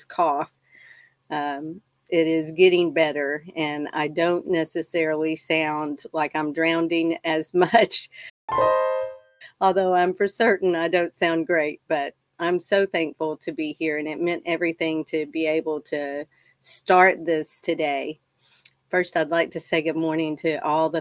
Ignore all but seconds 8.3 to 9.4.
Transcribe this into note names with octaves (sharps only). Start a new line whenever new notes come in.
C5 D#5 A5 B5 C6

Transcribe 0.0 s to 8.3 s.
cough. Um, it is getting better, and I don't necessarily sound like I'm drowning as much,